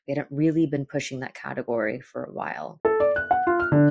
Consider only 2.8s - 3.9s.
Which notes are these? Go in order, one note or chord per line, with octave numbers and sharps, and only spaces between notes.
A4
D5
F#6
F#5
F4
F6
D3